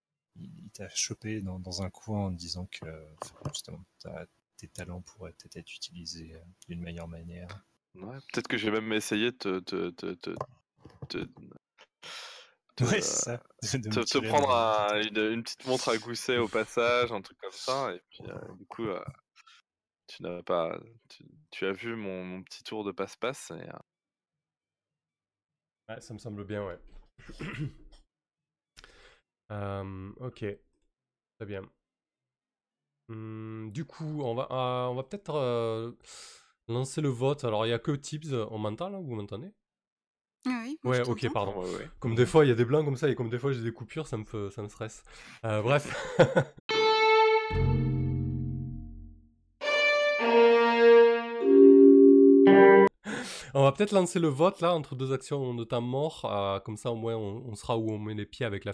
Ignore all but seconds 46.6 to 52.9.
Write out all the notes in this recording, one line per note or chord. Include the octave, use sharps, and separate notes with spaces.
A4
F1 A#3
D5
A#3
C#4 F4 G4
G3 A#4
G#4